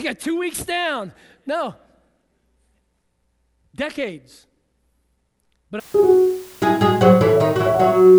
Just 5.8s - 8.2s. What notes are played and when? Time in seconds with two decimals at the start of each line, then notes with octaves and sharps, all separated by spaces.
5.94 G#4
6.03 F#4
6.62 G#3 E4 G#4
6.81 G#3 F#4 G#4
7.01 F#3 F#4 G#4 C5
7.21 E3 E4 A4 C#5
7.36 C#5 E5
7.40 D#3 D#4
7.56 F#4
7.60 E3 E4
7.65 C#5 E5
7.74 F#5
7.79 F#3 F#4 C#5 E5